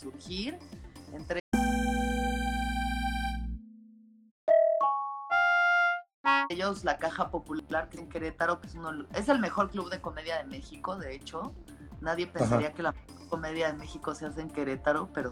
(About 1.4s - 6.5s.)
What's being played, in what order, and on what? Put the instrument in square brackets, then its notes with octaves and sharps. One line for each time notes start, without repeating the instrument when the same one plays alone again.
[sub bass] A#1 [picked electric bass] A3 B3 [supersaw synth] G5
[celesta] D#5 E5
G#5 C#6
[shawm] F5 [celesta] G5
[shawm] C#4 [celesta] A#5 C#6